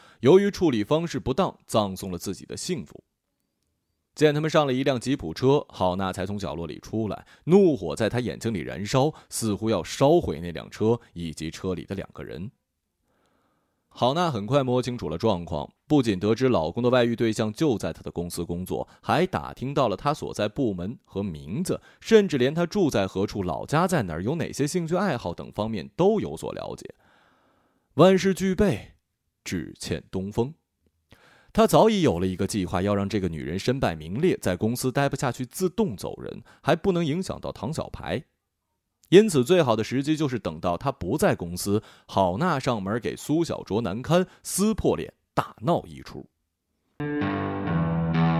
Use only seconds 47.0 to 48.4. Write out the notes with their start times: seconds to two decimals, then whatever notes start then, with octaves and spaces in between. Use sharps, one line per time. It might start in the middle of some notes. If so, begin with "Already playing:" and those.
Already playing: D3
47.21 G2
47.67 E2
48.14 E2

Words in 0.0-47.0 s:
由于处理方式不当，葬送了自己的幸福。见他们上了一辆吉普车，郝娜才从角落里出来，怒火在她眼睛里燃烧，似乎要烧毁那辆车以及车里的两个人。郝娜很快摸清楚了状况，不仅得知老公的外遇对象就在她的公司工作，还打听到了他所在部门和名字，甚至连他住在何处、老家在哪儿、有哪些兴趣爱好等方面都有所了解。万事俱备，只欠东风。他早已有了一个计划，要让这个女人身败名裂，在公司待不下去，自动走人，还不能影响到唐小排。因此，最好的时机就是等到他不在公司，郝娜上门给苏小卓难堪，撕破脸，大闹一出。